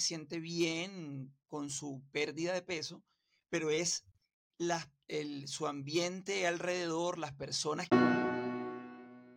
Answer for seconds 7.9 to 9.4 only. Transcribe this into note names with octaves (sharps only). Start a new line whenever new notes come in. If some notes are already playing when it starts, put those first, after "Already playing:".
B2 F#4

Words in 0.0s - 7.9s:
siente bien con su pérdida de peso, pero es su ambiente alrededor, las personas